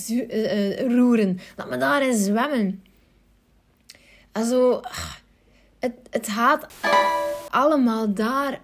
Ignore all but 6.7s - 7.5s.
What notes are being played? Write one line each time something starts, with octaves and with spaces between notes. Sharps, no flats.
E4 D5 A5
B5